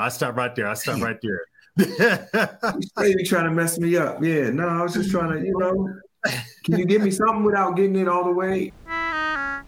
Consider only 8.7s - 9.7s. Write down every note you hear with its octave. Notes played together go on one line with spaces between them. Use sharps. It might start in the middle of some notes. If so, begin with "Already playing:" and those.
E4
D#4
C#4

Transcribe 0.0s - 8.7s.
I stop right there. I stop right there. you trying to mess me up? Yeah. No, I was just trying to, you know, Can you give me something without getting it all the way?